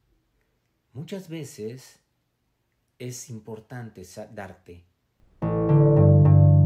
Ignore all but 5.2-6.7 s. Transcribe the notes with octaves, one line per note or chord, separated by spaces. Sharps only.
A1
D3
G2
G2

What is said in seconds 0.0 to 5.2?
Muchas veces es importante darte